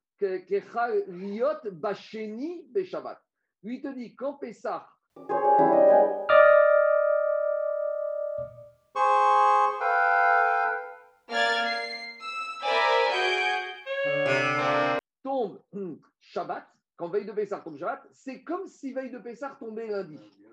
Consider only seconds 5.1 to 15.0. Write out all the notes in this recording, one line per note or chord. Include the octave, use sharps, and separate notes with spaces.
D6
G#4 C5 C#5
G4 C#5 D5
G3 D4 E4 D6
D#5
G#3 B3 G5 G#5
D5 D#5 D6 D#6 F6
G#4 C5 C#6
A4 B4 F5 G5
A#3 D5 F6 G#6 A6
C7
E6
A#4 C5 D5 E5 G#5 B5
F#4 G#4 G6 D7
C#5
D3
C3
A#3 C4 D4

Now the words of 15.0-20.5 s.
tombe hum, Shabbat, quand veille de Pessah tombe Shabbat, c'est comme si veille de Pessah tombait lundi.